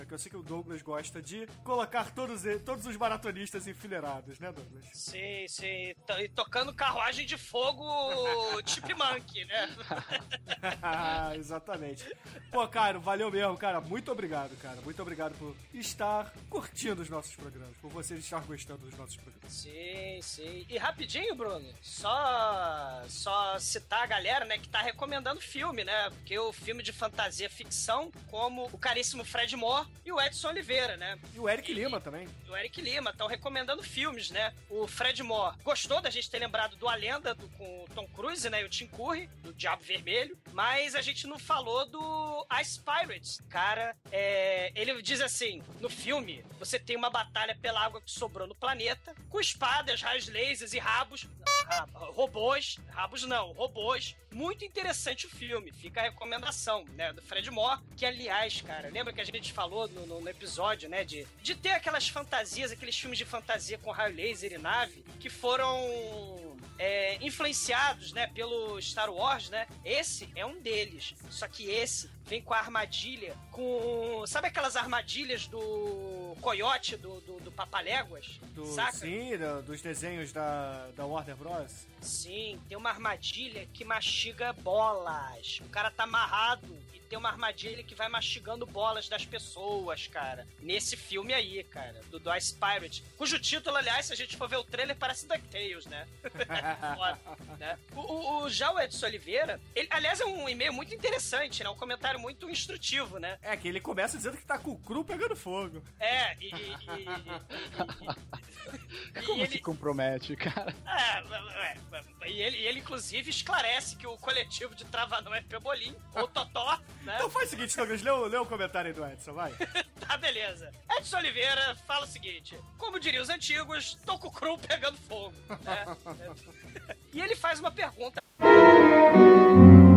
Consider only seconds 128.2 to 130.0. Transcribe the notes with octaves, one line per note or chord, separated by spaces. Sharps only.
E4 F4 G#4 A#4 B4
D#4
G3 B3 F#4
F#2 A#2 C4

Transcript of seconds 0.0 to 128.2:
né? Que eu sei que o Douglas gosta de colocar todos, todos os maratonistas enfileirados, né, Douglas? Sim, sim. E tocando carruagem de fogo Chipmunk, né? Ah, Exatamente. Pô, cara, valeu mesmo, cara. Muito obrigado, cara. Muito obrigado por estar curtindo os nossos programas, por você estar gostando dos nossos programas. Sim, sim. E rapidinho, Bruno, só só citar a galera, né, que tá recomendando filme, né? Porque o filme de fantasia ficção, como o caríssimo Fred Moore e o Edson Oliveira, né? E o Eric Lima também. E o Eric Lima estão recomendando filmes, né? O Fred Moore gostou da gente ter lembrado do A Lenda do, com o Tom Cruise, né? E o Tim Curry, do Diabo Vermelho. Mas a gente não falou do Ice Pirates. Cara, é, ele diz assim: no filme, você tem uma batalha pela água que sobrou no planeta, com espadas, raios lasers e rabos. rabo- robôs. Rabos não, robôs. Muito interessante o filme. Fica a recomendação, né? Do Fred Moore. Que, aliás, cara, lembra que a gente falou no, no- no episódio, né? De, de ter aquelas fantasias, aqueles filmes de fantasia com raio laser e nave, que foram é, influenciados, né? Pelo Star Wars, né? Esse é um deles. Só que esse vem com a armadilha, com. Sabe aquelas armadilhas do coiote do, do, do Papaléguas? Do, Saca? sim, do- dos desenhos da, da Warner Bros. Sim, tem uma armadilha que mastiga bolas. O cara tá amarrado e tem uma armadilha que vai mastigando bolas das pessoas, cara. Nesse filme aí, cara, do, do Ice Pirate. Cujo título, aliás, se a gente for ver o trailer, parece DuckTales, né? Né? O, o- o- já o Edson Oliveira, ele, aliás, é um e-mail muito interessante, né? Um comentário muito instrutivo, né? É, que ele começa dizendo que tá com o cru pegando fogo. É, e. e- e- e- e- Como e se compromete, cara? É, é, é, e ele, e ele, inclusive, esclarece que o coletivo de Travanão é Pebolim, ou Totó, né? Então faz o seguinte, Douglas, lê o, lê o comentário aí do Edson, vai. Tá, beleza. Edson Oliveira fala o seguinte: como diriam os antigos, tô com o cru pegando fogo. né? e ele faz uma pergunta